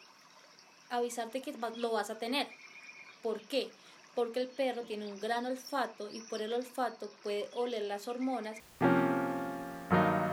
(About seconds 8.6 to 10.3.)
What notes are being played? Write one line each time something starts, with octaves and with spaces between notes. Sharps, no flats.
C3 F3 A#3 C#4
G2 D#3 F#3 A#3 D#4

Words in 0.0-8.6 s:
avisarte que lo vas a tener. ¿Por qué? Porque el perro tiene un gran olfato y por el olfato puede oler las hormonas